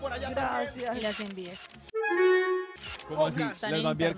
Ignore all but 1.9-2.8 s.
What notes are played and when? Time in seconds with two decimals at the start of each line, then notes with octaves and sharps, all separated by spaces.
1.94 A4
2.01 G#5
2.09 F4
2.16 F#4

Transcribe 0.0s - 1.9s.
por allá también. Y Gracias. las envíes.